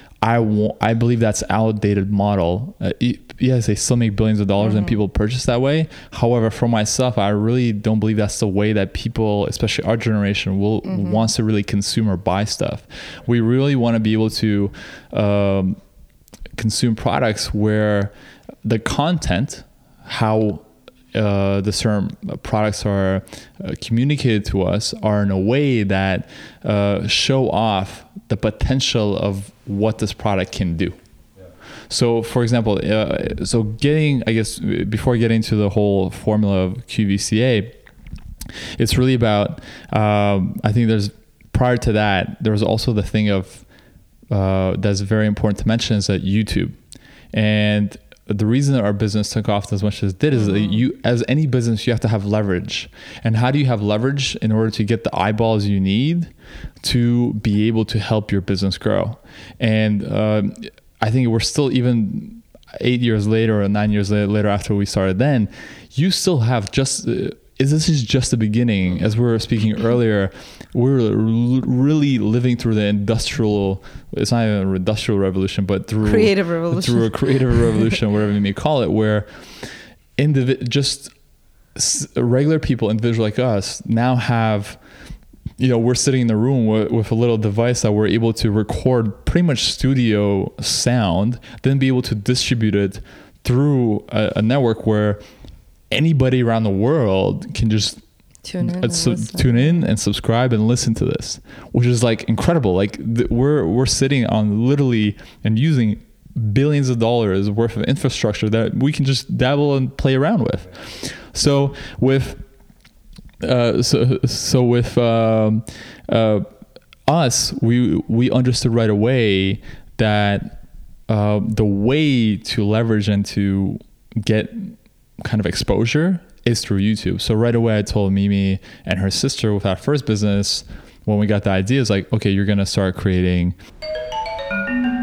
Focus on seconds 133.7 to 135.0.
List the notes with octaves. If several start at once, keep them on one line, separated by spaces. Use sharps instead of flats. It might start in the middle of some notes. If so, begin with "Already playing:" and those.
D#5
B4
A5
E5
C#5
G3
B3
A#3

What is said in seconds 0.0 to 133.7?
I want. I believe that's outdated model. Uh, yes, they still make billions of dollars and people purchase that way. However, for myself, I really don't believe that's the way that people, especially our generation, will wants to really consume or buy stuff. We really want to be able to um, consume products where the content, how uh, the certain products are uh, communicated to us, are in a way that uh, show off the potential of what this product can do. So, for example, uh, so getting, I guess, before getting to the whole formula of QVCA, it's really about. Um, I think there's prior to that, there was also the thing of uh, that's very important to mention is that YouTube, and the reason that our business took off as much as it did is that you, as any business, you have to have leverage. And how do you have leverage in order to get the eyeballs you need to be able to help your business grow? And um, I think we're still even eight years later or nine years later, later after we started then, you still have just. Uh, is this is just the beginning as we were speaking earlier we're really living through the industrial it's not even an industrial revolution but through Creative revolution. through a creative revolution whatever you may call it where indivi- just s- regular people individuals like us now have you know we're sitting in the room with, with a little device that we're able to record pretty much studio sound then be able to distribute it through a, a network where anybody around the world can just Tune in. and su- tune in and subscribe and listen to this, which is like incredible. Like th- we're we're sitting on literally and using billions of dollars worth of infrastructure that we can just dabble and play around with. So with uh, so so with um, uh, us, we we understood right away that uh, the way to leverage and to get kind of exposure is through YouTube. So right away, I told Mimi and her sister with our first business when we got the idea is like, okay, you're gonna start creating